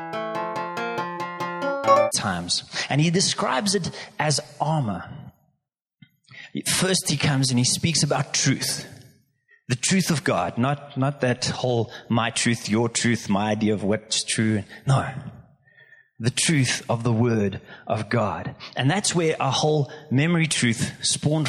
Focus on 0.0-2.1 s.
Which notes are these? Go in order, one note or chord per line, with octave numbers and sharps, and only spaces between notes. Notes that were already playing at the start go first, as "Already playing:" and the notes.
Already playing: E3
A3
F3
F3
A#3
F3
F3
F3
C#4
A2 C#5
D5